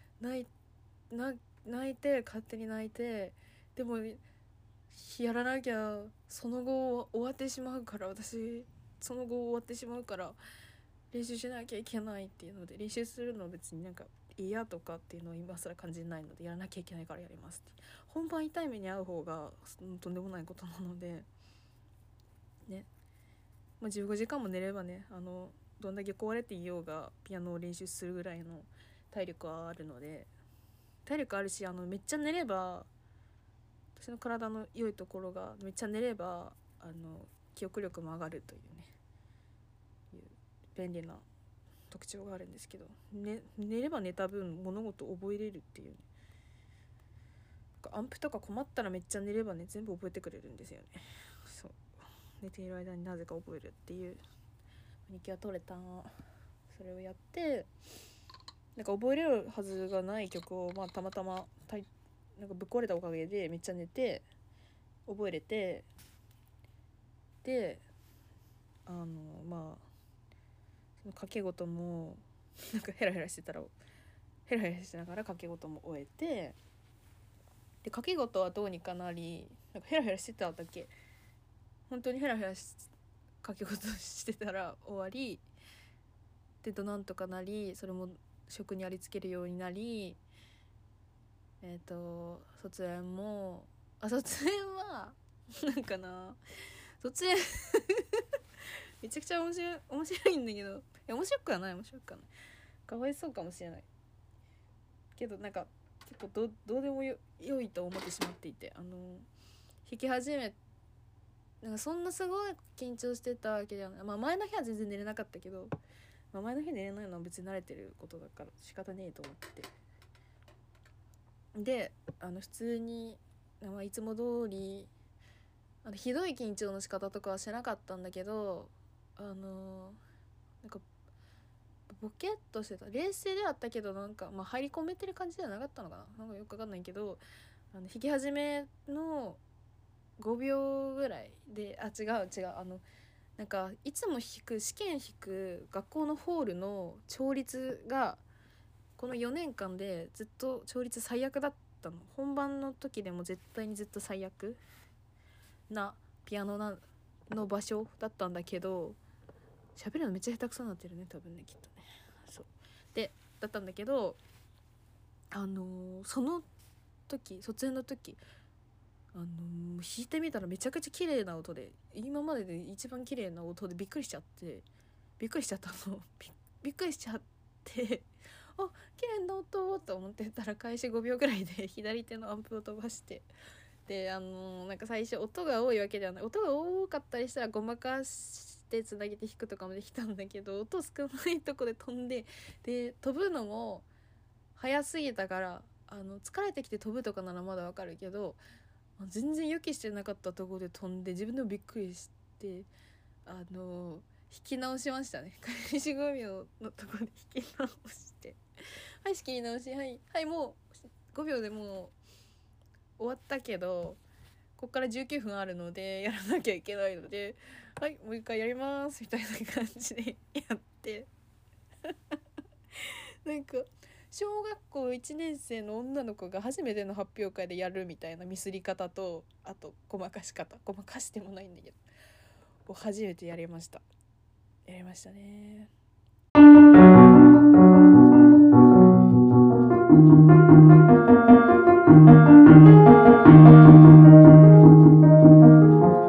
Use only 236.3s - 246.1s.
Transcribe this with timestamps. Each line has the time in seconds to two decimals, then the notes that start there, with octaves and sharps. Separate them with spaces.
236.35 D4
236.55 D4
236.74 F#3
236.94 B2
237.13 D4
237.34 D4
237.54 F#3
237.73 D4
237.92 B2
238.12 D4
238.32 D4
238.52 B2
238.71 F#3
238.91 B2
239.11 B2
239.31 B2
239.50 A#3
239.70 F4
239.89 D#3
240.10 D#3
240.29 F4
240.49 D#3
240.69 F4
240.88 A#3
241.08 A#3
241.28 A#3
241.48 F4
241.67 F4
241.87 D#3
242.07 A#3
242.26 D4
242.46 D#3
242.66 G#4
242.86 A#3
243.05 A#3
243.25 D#3
243.45 A#3
243.65 D#3
243.85 D#3
244.04 D#4
244.25 D#3
244.43 G#4
244.63 D#3
244.83 D#3
245.02 D#4
245.22 D#3
245.42 A#3
245.61 G#4
245.81 F3